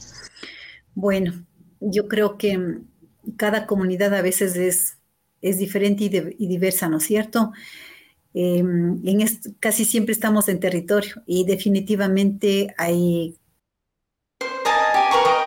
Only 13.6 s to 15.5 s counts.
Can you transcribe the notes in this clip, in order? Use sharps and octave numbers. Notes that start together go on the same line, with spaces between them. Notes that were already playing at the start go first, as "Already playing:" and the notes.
C5
A#4 D#5 G#5 A5
G4 G#5
A#4 B4 A#5 C#6
D#5 G5